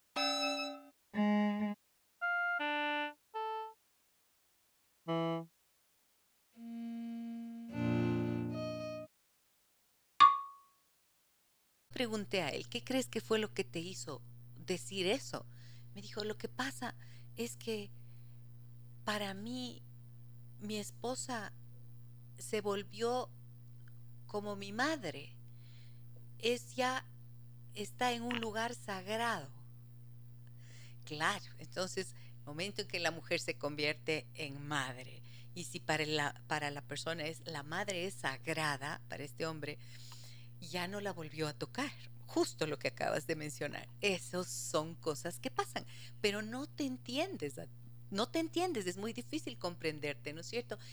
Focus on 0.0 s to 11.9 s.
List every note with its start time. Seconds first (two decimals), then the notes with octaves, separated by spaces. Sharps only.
0.16 C#4 D5 G5 E6
1.15 G#3
2.22 F5
2.60 D4
3.35 A4
5.08 E3
6.58 A#3
7.72 F2 A#2 D4
8.52 D#5
10.20 C#6 D6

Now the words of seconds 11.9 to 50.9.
pregunté a él, ¿qué crees que fue lo que te hizo decir eso? Me dijo, lo que pasa es que para mí mi esposa se volvió como mi madre. Es ya está en un lugar sagrado. Claro, entonces, momento en que la mujer se convierte en madre, y si para la, para la persona es la madre es sagrada, para este hombre, ya no la volvió a tocar. Justo lo que acabas de mencionar. Esas son cosas que pasan, pero no te entiendes a no te entiendes, es muy difícil comprenderte, ¿no es cierto?